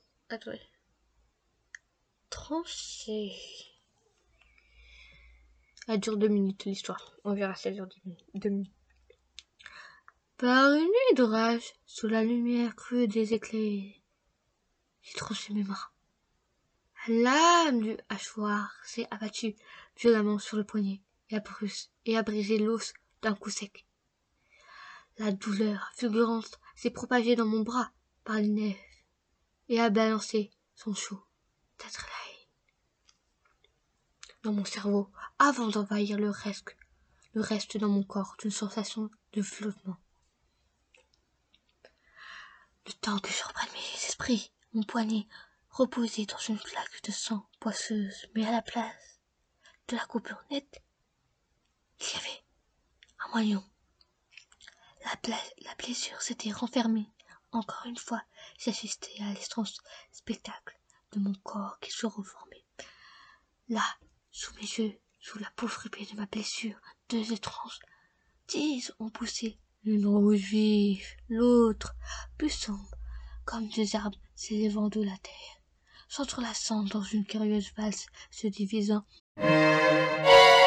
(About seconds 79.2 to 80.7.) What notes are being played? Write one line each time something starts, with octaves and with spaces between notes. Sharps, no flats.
D#3 C5
A#4 C#5 F5 F#5 B5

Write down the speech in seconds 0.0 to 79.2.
Attendez. Tranché. Elle dure deux minutes l'histoire. On verra si elle dure deux minutes. Par une nuit d'orage, sous la lumière crue des éclairs, j'ai tranché mes bras. La lame du hachoir s'est abattue violemment sur le poignet et a, et a brisé l'os d'un coup sec. La douleur fulgurante s'est propagée dans mon bras par les nerfs et a balancé son chaud d'adrénaline dans mon cerveau avant d'envahir le reste, le reste dans mon corps d'une sensation de flottement. Le temps que je reprenne mes esprits, mon poignet reposait dans une flaque de sang poisseuse, mais à la place de la coupure nette, il y avait un moignon. La, blessure s'était renfermée. Encore une fois, j'assistais à l'étrange spectacle de mon corps qui se reformait. Là, sous mes yeux, sous la peau fripée de ma blessure, deux étranges tiges ont poussé, l'une rouge vive, l'autre plus sombre, comme des arbres s'élevant de la terre, s'entrelaçant dans une curieuse valse, se divisant